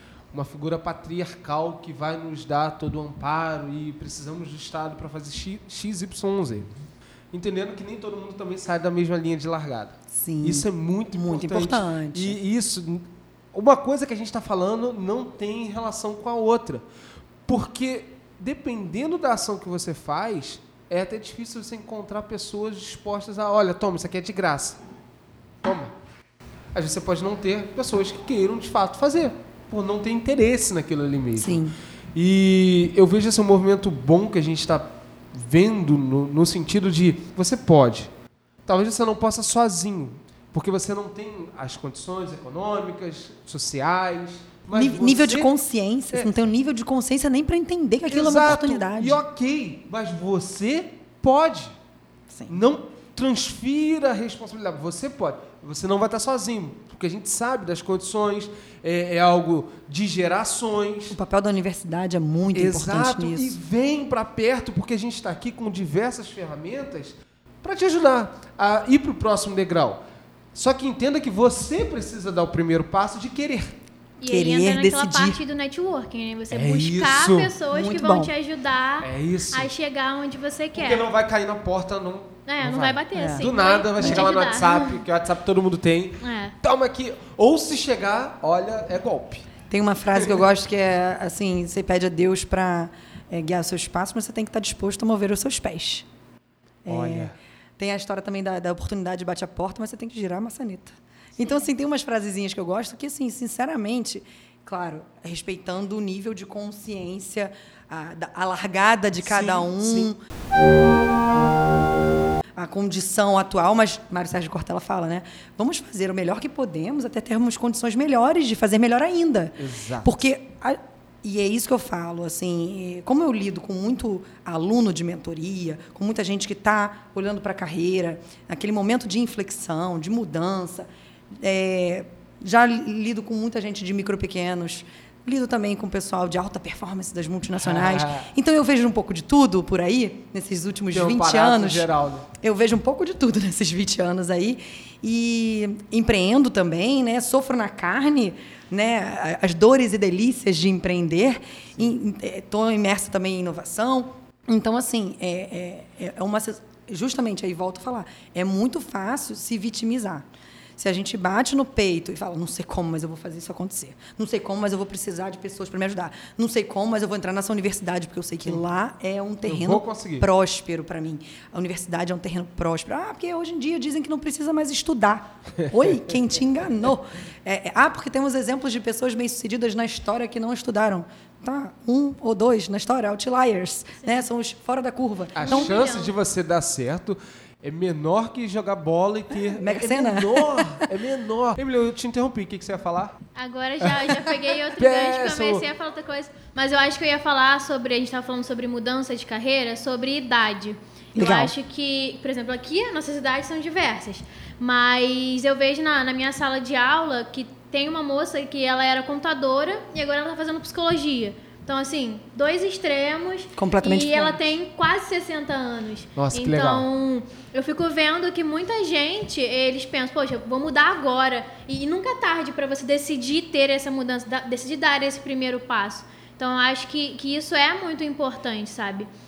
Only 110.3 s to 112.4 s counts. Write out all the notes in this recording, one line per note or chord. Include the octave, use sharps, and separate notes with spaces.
D#2 G5
A#3
A#3
D#3 F5
D#2
D#2
D#3